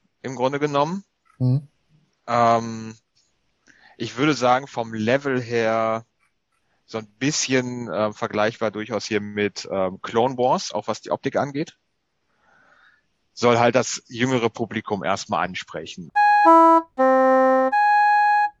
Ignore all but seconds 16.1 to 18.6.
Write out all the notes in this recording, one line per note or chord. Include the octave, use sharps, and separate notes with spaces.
G#5
E4
C4
G#5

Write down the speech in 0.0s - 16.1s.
im Grunde genommen. Mhm. Ähm, ich würde sagen, vom Level her so ein bisschen äh, vergleichbar durchaus hier mit ähm, Clone Wars, auch was die Optik angeht. Soll halt das jüngere Publikum erstmal ansprechen.